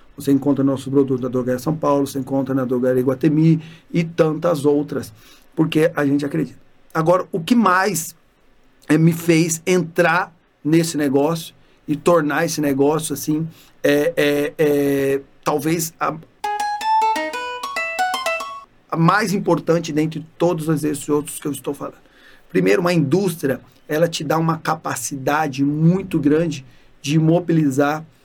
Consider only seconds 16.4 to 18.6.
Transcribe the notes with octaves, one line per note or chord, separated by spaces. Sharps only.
G#4
G#5
A5
A4
D#4
B4
C#6
E5
F#5
C6
E5
C#6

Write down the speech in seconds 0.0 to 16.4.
você encontra nossos produtos na Drogaria São Paulo, você encontra na Drogaria Iguatemi e tantas outras, porque a gente acredita. Agora, o que mais é, me fez entrar nesse negócio e tornar esse negócio assim, é, é, é talvez a,